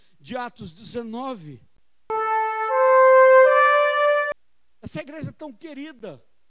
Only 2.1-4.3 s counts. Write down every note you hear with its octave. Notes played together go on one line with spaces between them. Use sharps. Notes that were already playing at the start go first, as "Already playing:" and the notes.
Already playing: A4
C5
D5